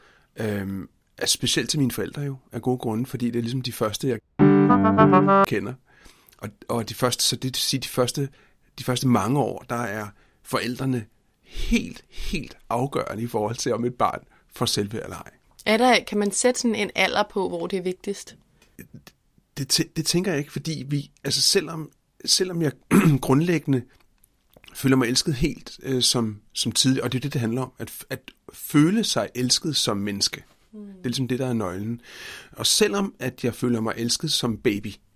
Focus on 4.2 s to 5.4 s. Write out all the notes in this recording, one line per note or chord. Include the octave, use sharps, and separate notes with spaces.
D3 G3
G2 B3
A3
D3 G3 A3
F#3
G3